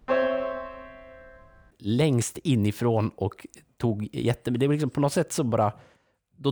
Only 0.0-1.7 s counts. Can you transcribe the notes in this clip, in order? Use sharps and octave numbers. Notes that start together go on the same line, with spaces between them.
C4 C5 C#5 E5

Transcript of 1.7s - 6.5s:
längst inifrån och tog jätte... Det var liksom på något sätt så bara... Då